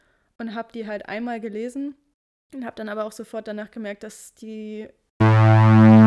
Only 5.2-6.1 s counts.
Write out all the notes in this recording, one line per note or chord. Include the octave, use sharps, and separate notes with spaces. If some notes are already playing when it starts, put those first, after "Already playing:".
Already playing: A2